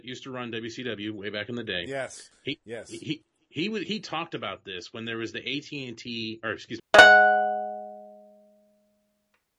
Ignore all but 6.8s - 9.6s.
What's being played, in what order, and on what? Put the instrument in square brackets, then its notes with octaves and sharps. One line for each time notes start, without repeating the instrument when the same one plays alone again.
[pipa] G#3 F#5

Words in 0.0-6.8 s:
used to run WCW way back in the day, Yes. he, Yes. he he was he talked about this when there was the AT and T or excuse